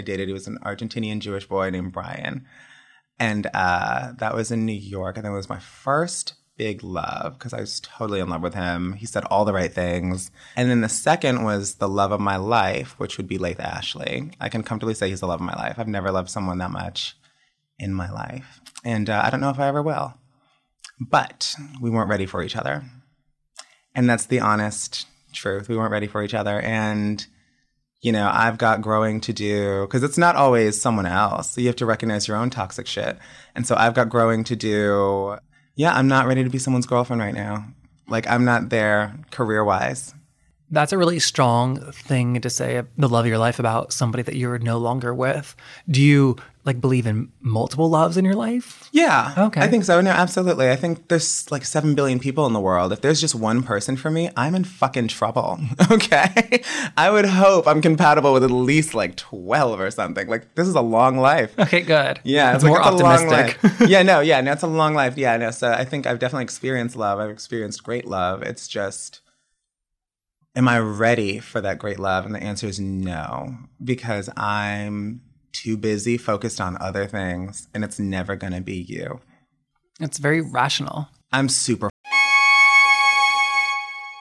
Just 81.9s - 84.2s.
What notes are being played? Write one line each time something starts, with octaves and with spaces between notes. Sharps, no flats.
G#5 C#6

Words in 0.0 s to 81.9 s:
dated. He was an Argentinian Jewish boy named Brian, and uh, that was in New York. And it was my first big love because I was totally in love with him. He said all the right things. And then the second was the love of my life, which would be Laith Ashley. I can comfortably say he's the love of my life. I've never loved someone that much in my life, and uh, I don't know if I ever will. But we weren't ready for each other. And that's the honest truth. We weren't ready for each other. And, you know, I've got growing to do because it's not always someone else. You have to recognize your own toxic shit. And so I've got growing to do. Yeah, I'm not ready to be someone's girlfriend right now. Like, I'm not there career wise. That's a really strong thing to say, the love of your life about somebody that you're no longer with. Do you like believe in multiple loves in your life? Yeah. Okay. I think so. No, absolutely. I think there's like 7 billion people in the world. If there's just one person for me, I'm in fucking trouble. okay. I would hope I'm compatible with at least like 12 or something. Like, this is a long life. Okay, good. Yeah, it's like, more optimistic. yeah, no, yeah, no, it's a long life. Yeah, no. So I think I've definitely experienced love. I've experienced great love. It's just, am I ready for that great love? And the answer is no, because I'm too busy focused on other things, and it's never gonna be you. It's very rational. I'm super